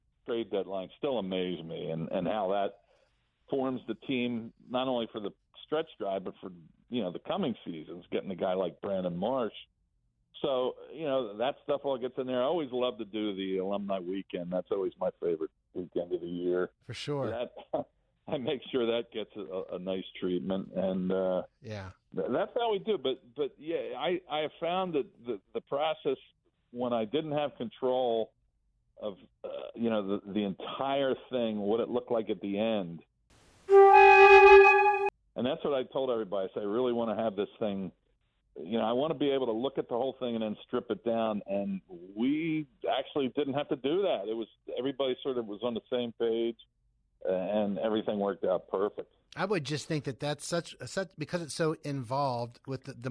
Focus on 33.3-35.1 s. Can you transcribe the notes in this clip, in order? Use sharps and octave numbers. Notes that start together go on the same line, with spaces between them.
G4
G#5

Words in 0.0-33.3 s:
trade deadline still amaze me, and and how that forms the team not only for the stretch drive, but for you know the coming seasons, getting a guy like Brandon Marsh. So you know that stuff all gets in there. I always love to do the alumni weekend. That's always my favorite weekend of the year. For sure. That I make sure that gets a, a nice treatment, and uh, yeah, that's how we do. But but yeah, I I have found that the the process when I didn't have control of uh, you know the the entire thing, what it looked like at the end,